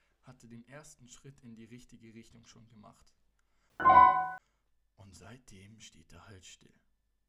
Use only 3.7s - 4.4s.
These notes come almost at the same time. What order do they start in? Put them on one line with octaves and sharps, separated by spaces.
F#6 C6 F#5 B5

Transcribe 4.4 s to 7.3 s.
Und seitdem steht er halt still.